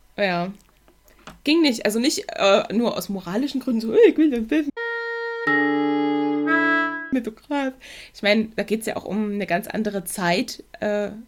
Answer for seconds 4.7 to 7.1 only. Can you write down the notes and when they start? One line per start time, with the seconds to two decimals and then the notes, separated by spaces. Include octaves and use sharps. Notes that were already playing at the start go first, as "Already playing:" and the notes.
4.77 A#4
5.47 D3 G#4 E6 A#6
6.47 E4